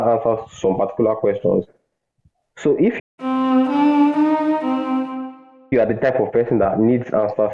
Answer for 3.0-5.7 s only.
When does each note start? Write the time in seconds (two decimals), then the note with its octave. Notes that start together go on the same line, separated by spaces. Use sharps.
3.22 C4
3.70 D4
4.17 D#4
4.65 C4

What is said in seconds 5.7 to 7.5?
you are the type of person that needs answers